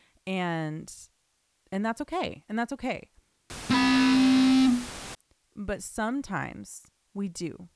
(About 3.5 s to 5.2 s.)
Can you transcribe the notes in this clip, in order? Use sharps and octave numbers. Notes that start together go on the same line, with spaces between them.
C4 B5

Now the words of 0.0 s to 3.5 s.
and and that's okay. And that's okay.